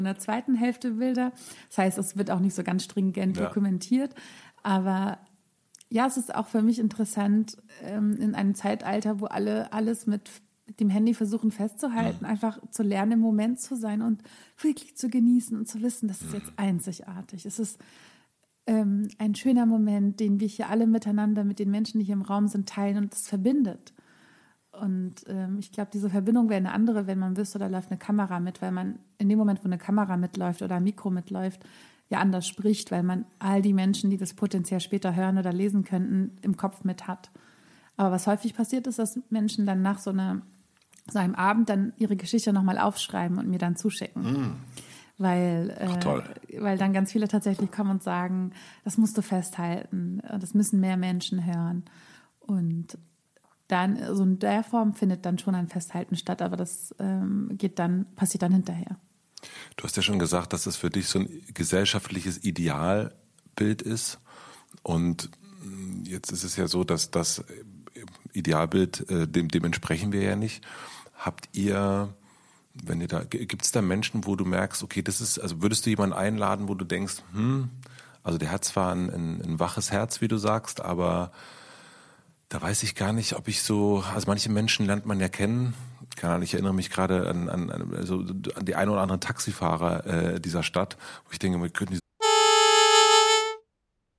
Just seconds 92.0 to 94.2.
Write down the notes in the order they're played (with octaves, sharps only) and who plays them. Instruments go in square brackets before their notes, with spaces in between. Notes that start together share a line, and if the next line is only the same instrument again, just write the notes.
[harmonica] G#4 A4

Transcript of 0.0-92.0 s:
der zweiten Hälfte Bilder. Das heißt, es wird auch nicht so ganz stringent ja. dokumentiert. Aber ja, es ist auch für mich interessant, ähm, in einem Zeitalter, wo alle alles mit mit dem Handy versuchen festzuhalten, mhm. einfach zu lernen, im Moment zu sein und wirklich zu genießen und zu wissen, das ist jetzt mhm. einzigartig. Es ist ähm, ein schöner Moment, den wir hier alle miteinander mit den Menschen, die hier im Raum sind, teilen und das verbindet. Und ähm, ich glaube, diese Verbindung wäre eine andere, wenn man wüsste, da läuft eine Kamera mit, weil man in dem Moment, wo eine Kamera mitläuft oder ein Mikro mitläuft, ja anders spricht, weil man all die Menschen, die das potenziell später hören oder lesen könnten, im Kopf mit hat. Aber was häufig passiert ist, dass Menschen dann nach so einer so einem Abend dann ihre Geschichte nochmal aufschreiben und mir dann zuschicken. Mm. Weil, äh, weil dann ganz viele tatsächlich kommen und sagen, das musst du festhalten, das müssen mehr Menschen hören. Und dann, so in der Form findet dann schon ein Festhalten statt, aber das ähm, geht dann, passiert dann hinterher. Du hast ja schon gesagt, dass es für dich so ein gesellschaftliches Idealbild ist. Und jetzt ist es ja so, dass das Idealbild, äh, dem, dem entsprechen wir ja nicht. Habt ihr, wenn ihr da, gibt es da Menschen, wo du merkst, okay, das ist, also würdest du jemanden einladen, wo du denkst, hm, also der hat zwar ein, ein, ein waches Herz, wie du sagst, aber da weiß ich gar nicht, ob ich so, also manche Menschen lernt man ja kennen. Keine Ahnung, ich erinnere mich gerade an, an, also an die ein oder anderen Taxifahrer äh, dieser Stadt, wo ich denke, wir könnten die